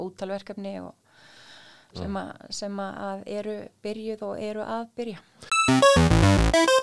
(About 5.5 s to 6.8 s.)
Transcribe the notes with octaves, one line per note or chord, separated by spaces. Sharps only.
E6
C3
C#5
E2
A1
G2
A1
E4
C5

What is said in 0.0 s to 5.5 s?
úttalverkefni sem, a, sem að eru byrjuð og eru að byrja